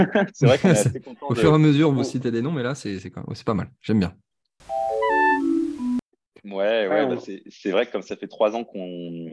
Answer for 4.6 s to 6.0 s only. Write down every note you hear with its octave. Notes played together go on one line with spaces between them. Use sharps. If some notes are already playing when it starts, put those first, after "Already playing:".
E5 G5
A4 C#5
B5
D4 F#4 A5
C#4
E4
D4
B3